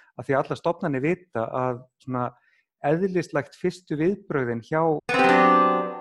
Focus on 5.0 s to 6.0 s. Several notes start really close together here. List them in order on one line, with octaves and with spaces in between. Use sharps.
B3 C4 G4 F#3 D4